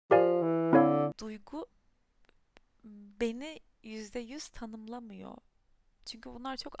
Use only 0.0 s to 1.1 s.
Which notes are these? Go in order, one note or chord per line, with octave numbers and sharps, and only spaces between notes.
F3 G4 A#4 D5 F5 G#5
E3
D3 C4 E4 A4 C#5 F5